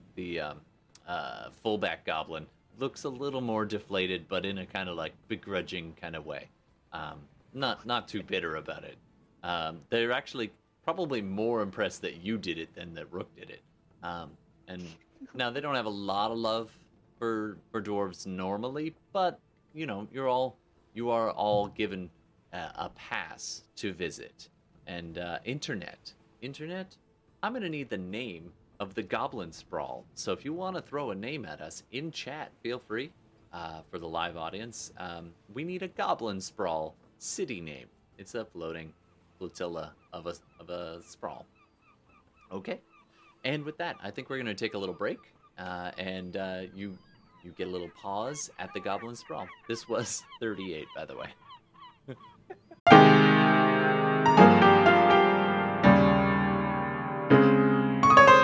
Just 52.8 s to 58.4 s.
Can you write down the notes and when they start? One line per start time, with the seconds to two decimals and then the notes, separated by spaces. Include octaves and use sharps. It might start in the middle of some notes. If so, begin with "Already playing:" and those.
52.87 F5
52.91 C3 D#3 G#3 G4 G5
54.26 A#5
54.37 G2 F3 A#3 G#4 G#5
54.62 G4 G5
54.86 F4 F5
55.10 G4 G5
55.84 D#2 C#3 G3
57.30 C#3 G#3 C4
58.03 C#6
58.10 D#6
58.17 C#5 C#6
58.27 C5 C6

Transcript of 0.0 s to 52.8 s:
the um, uh fullback goblin looks a little more deflated but in a kind of like begrudging kind of way. Um not not too bitter about it. Um they're actually probably more impressed that you did it than that rook did it. Um and now they don't have a lot of love for for dwarves normally but you know you're all you are all given a pass to visit. And uh, internet. Internet? I'm to need the name of the goblin sprawl so if you want to throw a name at us in chat feel free uh, for the live audience um, we need a goblin sprawl city name it's a floating flotilla of a of a sprawl okay and with that, I think we're going to take a little break, uh, and uh, you you get a little pause at the Goblin Sprawl. This was 38, by the way.